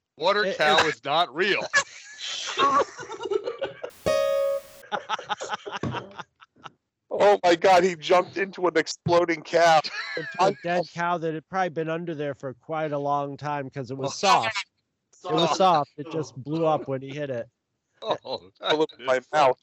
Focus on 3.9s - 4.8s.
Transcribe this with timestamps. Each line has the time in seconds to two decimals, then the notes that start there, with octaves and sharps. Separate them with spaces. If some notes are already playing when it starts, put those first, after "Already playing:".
4.06 C#5 D#5